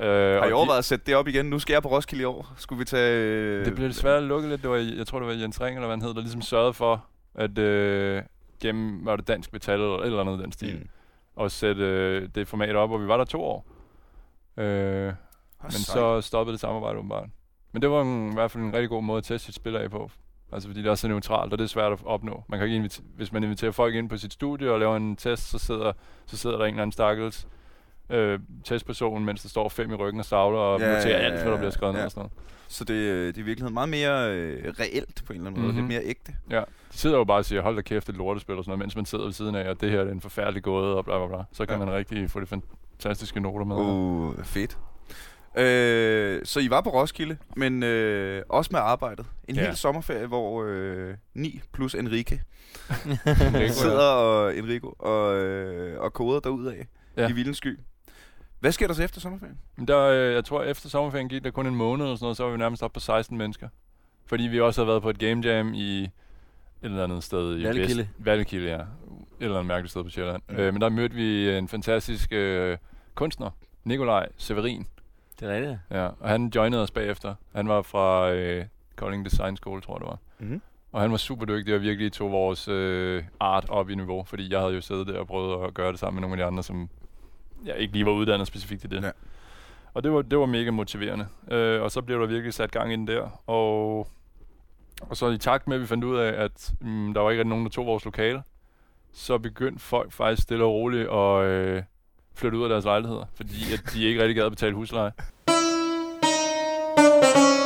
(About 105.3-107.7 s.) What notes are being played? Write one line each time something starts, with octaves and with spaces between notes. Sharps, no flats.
E4
D#4
D4
C4
C#4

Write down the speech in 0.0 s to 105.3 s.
Øh, Har I de- overvejet at sætte det op igen? Nu skal jeg på Roskilde i år. Skulle vi tage... Øh, Det blev desværre lukket lidt. Det var, jeg tror, det var Jens Ring, eller hvad han hed, der ligesom sørgede for, at øh, gennem, var det dansk metal eller et eller andet i den stil, mm. Og sætte øh, det format op, og vi var der to år. Øh, men så stoppede det samarbejde åbenbart. Men det var en, i hvert fald en rigtig god måde at teste sit spil af på. Altså fordi det er så neutralt, og det er svært at opnå. Man kan ikke invite- hvis man inviterer folk ind på sit studie og laver en test, så sidder, så sidder der en eller anden stakkels øh, testperson, mens der står fem i ryggen og savler og Ja, ja, noterer ja, alt, hvad der bliver skrevet ned ja. og sådan noget. Så det, øh, det er i virkeligheden meget mere øh, reelt på en eller anden måde. Mhm. Lidt mere ægte. Ja, de sidder jo bare og siger, hold da kæft, det et lortespil og sådan noget, mens man sidder ved siden af, og det her det er en forfærdelig gåde, og bla bla bla. Så kan Ja. man rigtig få de fantastiske noter med. Uh, fedt. Øh, så I var på Roskilde, men øh, også med arbejdet. En Ja. hel sommerferie, hvor øh, 9 plus Enrique sidder og, Enrico, og, øh, og koder derudad ja. Ja. i vildens sky. Hvad sker der så efter sommerferien? Men der, øh, jeg tror, efter sommerferien gik der kun en måned eller sådan noget, så var vi nærmest op på 16 mennesker. Fordi vi også havde været på et game jam i et eller andet sted i Vallekilde. Vest. Vallekilde, ja. Et eller andet mærkeligt sted på Sjælland. Mm. Øh, men der mødte vi en fantastisk øh, kunstner, Nikolaj Severin. Det er rigtigt. Ja, og han joinede os bagefter. Han var fra øh, Kolding Design School, tror jeg det var. Mm-hmm. Og han var super dygtig og virkelig tog vores øh, art op i niveau, fordi jeg havde jo siddet der og prøvet at gøre det sammen med nogle af de andre, som jeg ikke lige var uddannet specifikt til det. Ja. Og det var, det var mega motiverende. Øh, og så blev der virkelig sat gang i den der. Og, og så i takt med, at vi fandt ud af, at mm, der var ikke nogen, der tog vores lokale, så begyndte folk faktisk stille og roligt at øh, flytte ud af deres lejligheder, fordi at de ikke rigtig gad at betale husleje,